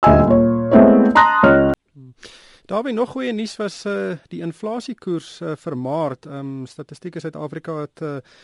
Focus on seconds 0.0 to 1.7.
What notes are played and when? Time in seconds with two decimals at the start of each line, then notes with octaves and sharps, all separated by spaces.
0.03 D#1 D2 D#5 G#5 E6
0.27 A#2 C#5
0.71 G#3 A3 B3 C4 E4 C#5
1.15 A5 A#5 C6 D#6 F#6 A#6
1.43 C#2 C#5 D#5 F6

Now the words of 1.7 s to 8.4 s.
Hmm. Daarby nog goeie nuus was uh die inflasiekoers uh, vir Maart. Ehm um, Statistiek Suid-Afrika het 'n uh,